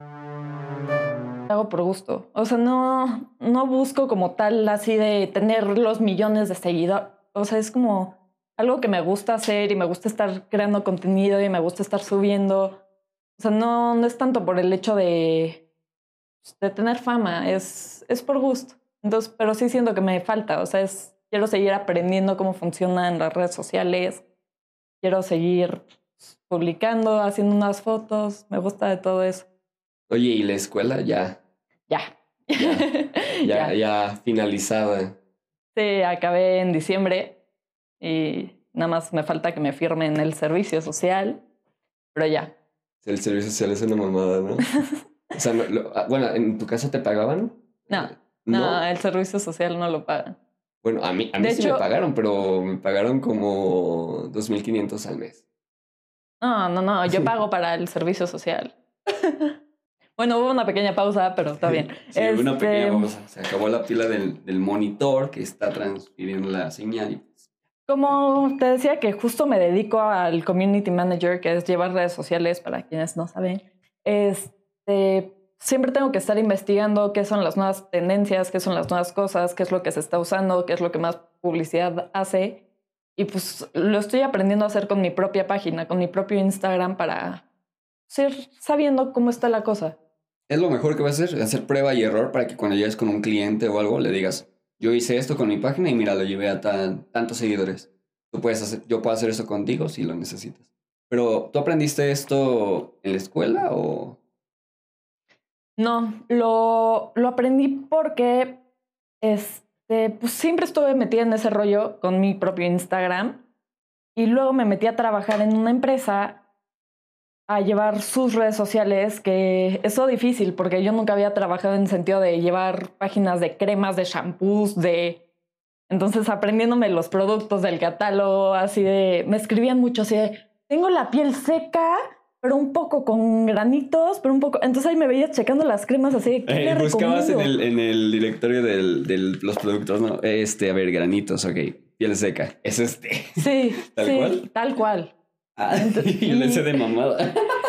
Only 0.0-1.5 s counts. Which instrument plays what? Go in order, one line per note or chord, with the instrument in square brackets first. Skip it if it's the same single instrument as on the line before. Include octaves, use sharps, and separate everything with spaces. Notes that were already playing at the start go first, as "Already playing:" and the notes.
Already playing: [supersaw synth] D3
C#3
[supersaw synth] B2 [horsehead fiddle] D5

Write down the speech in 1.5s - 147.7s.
hago por gusto. O sea, no, no busco como tal así de tener los millones de seguidores. O sea, es como algo que me gusta hacer y me gusta estar creando contenido y me gusta estar subiendo. O sea, no, no es tanto por el hecho de, de tener fama, es, es por gusto. Entonces, pero sí siento que me falta. O sea, es, quiero seguir aprendiendo cómo funcionan las redes sociales. Quiero seguir publicando, haciendo unas fotos. Me gusta de todo eso. Oye, ¿y la escuela ya, Ya. ya, ya finalizada? Sí, acabé en diciembre y nada más me falta que me firmen el servicio social, pero ya. El servicio social es una mamada, ¿no? O sea, no- lo- ah, bueno, ¿en tu casa te pagaban? No, no, el servicio social no lo pagan. Bueno, a mí, a mí De sí hecho- me pagaron, pero me pagaron como 2.500 al mes. No, no, no, yo pago para el servicio social. bueno, hubo una pequeña pausa, pero está bien. Sí, una Este, pequeña pausa. Se acabó la pila del, del monitor que está transfiriendo la señal. y pues, Como te decía que justo me dedico al community manager, que es llevar redes sociales para quienes no saben. Este, siempre tengo que estar investigando qué son las nuevas tendencias, qué son las nuevas cosas, qué es lo que se está usando, qué es lo que más publicidad hace. Y pues lo estoy aprendiendo a hacer con mi propia página, con mi propio Instagram para ir sabiendo cómo está la cosa. Es lo mejor que vas a hacer, hacer prueba y error para que cuando llegues con un cliente o algo le digas, yo hice esto con mi página y mira, lo llevé a tan, tantos seguidores. Tú puedes hacer, yo puedo hacer eso contigo si lo necesitas. Pero, ¿tú aprendiste esto en la escuela o...? No, lo, lo aprendí porque este, pues siempre estuve metida en ese rollo con mi propio Instagram y luego me metí a trabajar en una empresa a llevar sus redes sociales, que eso difícil porque yo nunca había trabajado en sentido de llevar páginas de cremas, de shampoos, de... Entonces aprendiéndome los productos del catálogo, así de... Me escribían mucho así de, tengo la piel seca, pero un poco con granitos, pero un poco... Entonces ahí me veía checando las cremas así. ¿qué eh, buscabas en el, en el, directorio de los productos, ¿no? Este, a ver, granitos, ok. Piel seca. Es este. Sí. ¿Tal sí, cual? Tal cual. Ah, y le de mamada.